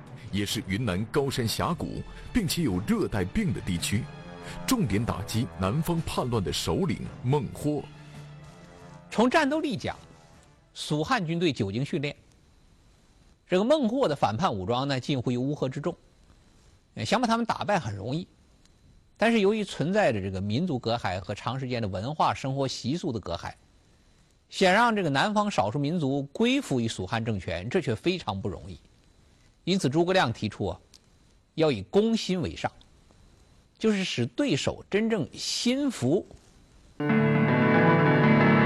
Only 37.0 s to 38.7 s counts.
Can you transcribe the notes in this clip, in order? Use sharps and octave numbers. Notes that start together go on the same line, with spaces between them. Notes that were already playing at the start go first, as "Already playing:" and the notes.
Already playing: D3
A2
A2
B2
D3
E3
E3
D3
B2
A2
F#2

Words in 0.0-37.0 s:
也是云南高山峡谷并且有热带病的地区，重点打击南方叛乱的首领孟获。从战斗力讲，蜀汉军队久经训练，这个孟获的反叛武装呢近乎于乌合之众，想把他们打败很容易。但是由于存在着这个民族隔阂和长时间的文化生活习俗的隔阂，想让这个南方少数民族归附于蜀汉政权，这却非常不容易。因此，诸葛亮提出啊，要以攻心为上，就是使对手真正心服。